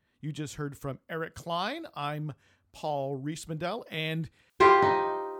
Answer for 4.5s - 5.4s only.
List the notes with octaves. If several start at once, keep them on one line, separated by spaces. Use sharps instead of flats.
E4 F4 G4 C5
D#4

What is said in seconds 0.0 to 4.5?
You just heard from Eric Klein. I'm Paul Riismandel, and